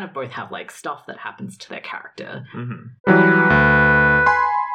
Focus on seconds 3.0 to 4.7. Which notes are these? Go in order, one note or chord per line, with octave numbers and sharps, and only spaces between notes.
E3 F#3 G3 B4
D2
G#5 B5 C6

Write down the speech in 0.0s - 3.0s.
of both have like stuff that happens to their character. hmm